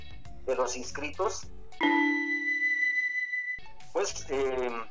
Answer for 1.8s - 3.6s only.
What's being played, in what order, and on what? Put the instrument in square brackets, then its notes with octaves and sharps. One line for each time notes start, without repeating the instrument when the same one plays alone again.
[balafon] D4 E4 [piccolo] B6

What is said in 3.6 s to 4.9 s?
pues eh,